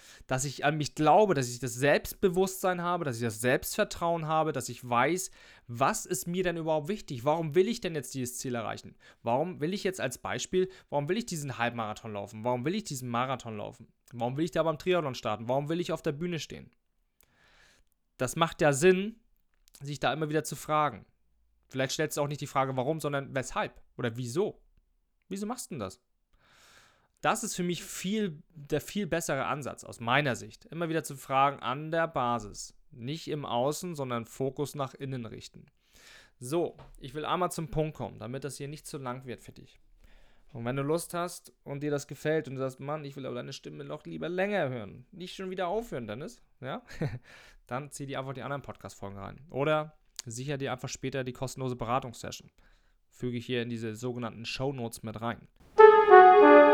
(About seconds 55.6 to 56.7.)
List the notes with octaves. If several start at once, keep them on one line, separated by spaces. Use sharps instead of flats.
G#4 A4
F#4 G#4
D4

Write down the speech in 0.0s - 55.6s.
Dass ich an mich glaube, dass ich das Selbstbewusstsein habe, dass ich das Selbstvertrauen habe, dass ich weiß, was ist mir denn überhaupt wichtig? Warum will ich denn jetzt dieses Ziel erreichen? Warum will ich jetzt als Beispiel, warum will ich diesen Halbmarathon laufen? Warum will ich diesen Marathon laufen? Warum will ich da beim Triathlon starten? Warum will ich auf der Bühne stehen? Das macht ja Sinn, sich da immer wieder zu fragen. Vielleicht stellst du auch nicht die Frage, warum, sondern weshalb oder wieso. Wieso machst du denn das? Das ist für mich viel, der viel bessere Ansatz aus meiner Sicht. Immer wieder zu fragen an der Basis. Nicht im Außen, sondern Fokus nach innen richten. So, ich will einmal zum Punkt kommen, damit das hier nicht zu lang wird für dich. Und wenn du Lust hast und dir das gefällt und du sagst, Mann, ich will aber deine Stimme noch lieber länger hören, nicht schon wieder aufhören, Dennis, ja, dann zieh dir einfach die anderen Podcast-Folgen rein. Oder sicher dir einfach später die kostenlose Beratungssession. Füge ich hier in diese sogenannten Show Notes mit rein.